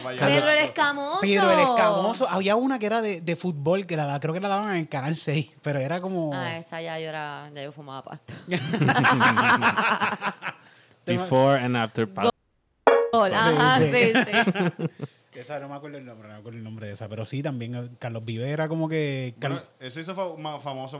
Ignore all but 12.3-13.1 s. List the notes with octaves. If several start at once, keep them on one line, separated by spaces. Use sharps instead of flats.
A#4 C#5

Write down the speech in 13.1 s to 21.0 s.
Gol, ajá, Sí, sí, sí. sí. Esa no me acuerdo el nombre, no me acuerdo el nombre de esa, pero sí también eh, Carlos Vive era como que Bueno, Carlos- él se hizo fa- ma- famoso